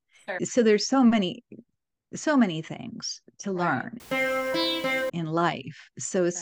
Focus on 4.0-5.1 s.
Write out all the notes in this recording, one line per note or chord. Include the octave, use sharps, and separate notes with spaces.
C4
E4
C4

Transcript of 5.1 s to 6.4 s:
in life so as right.